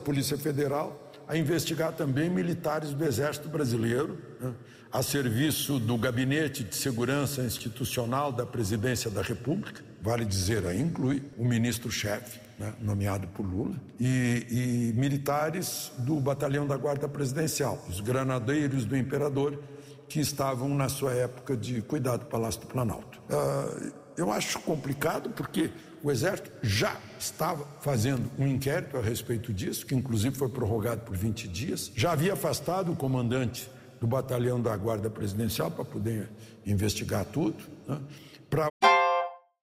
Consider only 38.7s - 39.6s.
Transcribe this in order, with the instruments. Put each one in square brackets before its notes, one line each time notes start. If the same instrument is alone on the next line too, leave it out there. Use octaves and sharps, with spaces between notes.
[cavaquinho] G4 C5 F5 A5